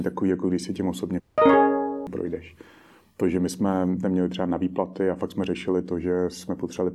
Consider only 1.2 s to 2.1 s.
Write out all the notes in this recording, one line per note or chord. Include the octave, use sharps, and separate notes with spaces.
C#4 G#4 A#4 C#5 D#5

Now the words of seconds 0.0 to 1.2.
takový, jako když si tím osobně